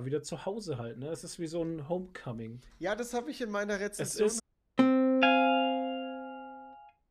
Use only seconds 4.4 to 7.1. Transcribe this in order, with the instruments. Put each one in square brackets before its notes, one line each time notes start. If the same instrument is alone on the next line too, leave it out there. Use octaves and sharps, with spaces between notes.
[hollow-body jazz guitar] C4
[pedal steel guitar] F5 G#5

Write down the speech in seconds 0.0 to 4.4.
wieder zu Hause halt, ne? Es ist wie so ein Homecoming. Ja, das habe ich in meiner Rezension,